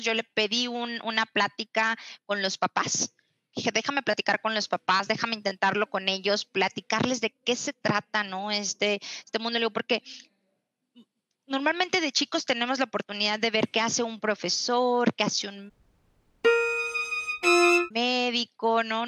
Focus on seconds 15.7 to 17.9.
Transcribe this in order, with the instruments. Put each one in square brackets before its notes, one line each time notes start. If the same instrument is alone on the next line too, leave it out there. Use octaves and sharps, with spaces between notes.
[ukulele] A#4 [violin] D#6
[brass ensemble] F4 [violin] D#6 E6